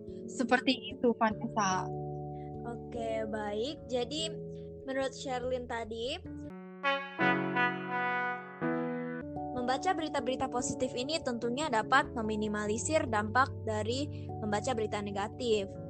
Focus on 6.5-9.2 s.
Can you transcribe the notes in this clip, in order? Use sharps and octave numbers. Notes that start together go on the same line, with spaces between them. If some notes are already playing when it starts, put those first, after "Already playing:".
Already playing: F#3
C#4
C#3 F#3 B3 E4
B3
B3
E3 B3 E4